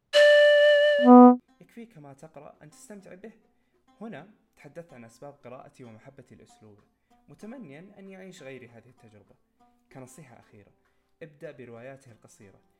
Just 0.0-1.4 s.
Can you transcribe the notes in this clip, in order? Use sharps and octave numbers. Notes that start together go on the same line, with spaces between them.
D5
B3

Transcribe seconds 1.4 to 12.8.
يكفيك ما تقرأ أن تستمتع به. هنا تحدثت عن أسباب قراءتي ومحبتي لأسلوبه. متمنيا أن يعيش غيري هذه التجربة. كنصيحة أخيرة. ابدأ برواياته القصيرة.